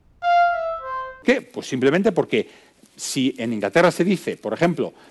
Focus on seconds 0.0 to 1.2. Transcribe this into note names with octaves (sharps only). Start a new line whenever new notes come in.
F5
E5
C5